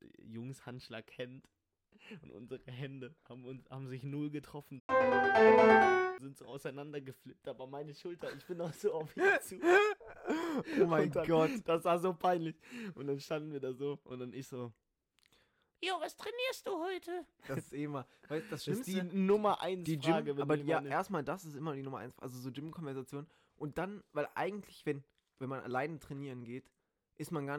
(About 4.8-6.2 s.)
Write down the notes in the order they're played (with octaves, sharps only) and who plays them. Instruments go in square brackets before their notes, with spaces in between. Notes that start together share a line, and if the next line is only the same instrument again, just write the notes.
[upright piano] C4 C5
B3 B4
G4
G4
A3 A4
B3 B4
A3 A4
G4
F#4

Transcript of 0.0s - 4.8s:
Jungs Handschlag kennt. Und unsere Hände haben, uns, haben sich null getroffen,